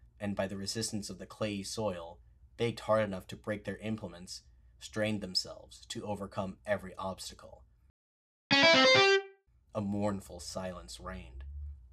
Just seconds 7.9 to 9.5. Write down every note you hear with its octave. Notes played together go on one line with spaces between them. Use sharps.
C#4
E4
C4
C5
G4